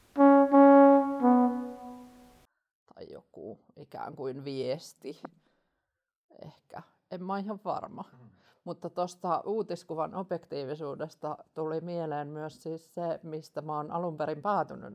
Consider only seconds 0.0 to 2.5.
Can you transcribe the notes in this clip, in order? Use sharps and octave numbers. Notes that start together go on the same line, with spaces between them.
C#4
C#4
B3